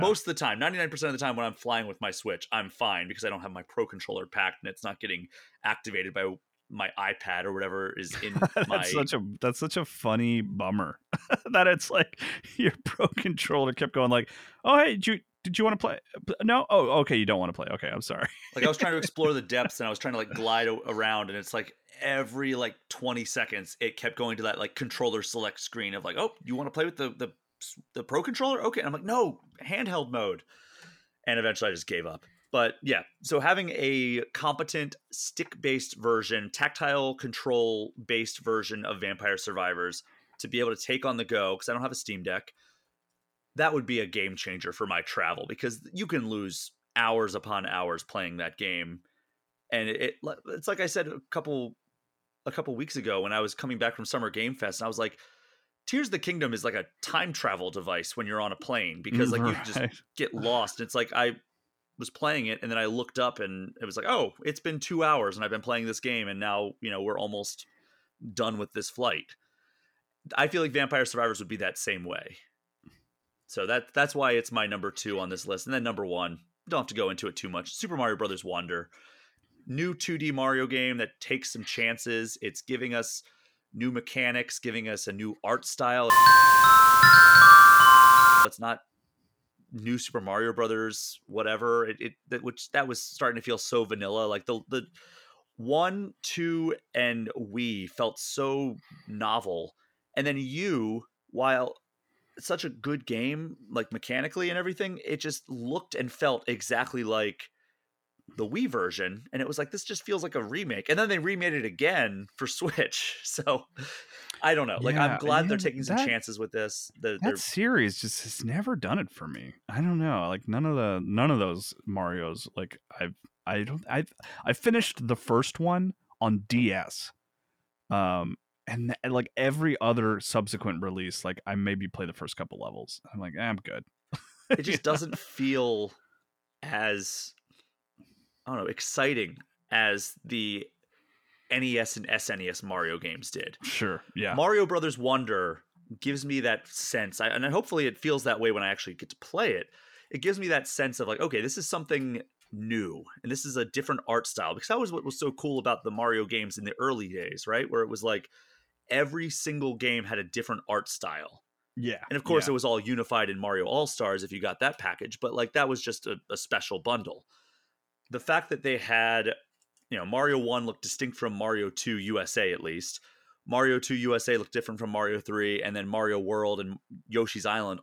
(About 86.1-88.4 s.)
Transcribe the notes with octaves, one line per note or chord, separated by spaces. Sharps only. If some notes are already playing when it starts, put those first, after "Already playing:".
Already playing: C6 A6
G6
E6
F6 A6
G6
G6
D6
C6
F6